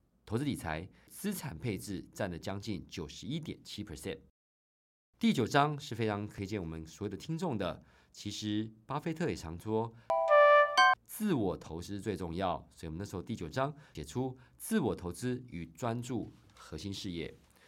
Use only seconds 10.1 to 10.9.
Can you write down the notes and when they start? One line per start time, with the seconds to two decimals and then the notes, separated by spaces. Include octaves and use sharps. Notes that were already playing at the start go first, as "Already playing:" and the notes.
Already playing: E5 G5 B5
10.30 D5
10.78 F#5 C6 G6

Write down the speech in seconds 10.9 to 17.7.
自我投资最重要，所以我们那时候第九章写出自我投资与专注核心事业。